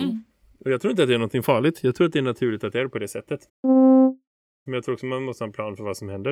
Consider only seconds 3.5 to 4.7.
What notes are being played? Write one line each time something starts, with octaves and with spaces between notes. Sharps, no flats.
C4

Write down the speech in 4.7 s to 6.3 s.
Men jag tror också att man måste ha en plan för vad som händer.